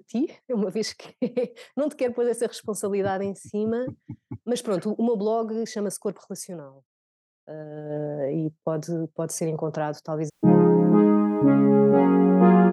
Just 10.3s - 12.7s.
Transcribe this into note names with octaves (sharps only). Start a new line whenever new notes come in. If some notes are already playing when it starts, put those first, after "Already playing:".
C#3 F3 G#3 D#4 G#4
G#3 D#4 G#4
C#3 G#3 C#4 G#4
F#3 A#3 C#4 G#4
F#3 A#3 F4 G#4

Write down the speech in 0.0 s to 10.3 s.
ti, uma vez que não te quero pôr essa responsabilidade em cima, mas pronto, o meu blog chama-se Corpo Relacional uh, e pode, pode ser encontrado, talvez